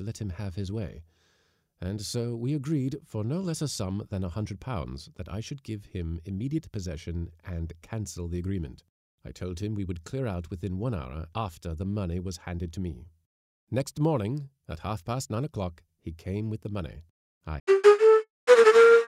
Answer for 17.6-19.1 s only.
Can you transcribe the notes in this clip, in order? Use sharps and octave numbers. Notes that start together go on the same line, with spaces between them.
G4
G#4
A4
B4
A#4
A4
A#4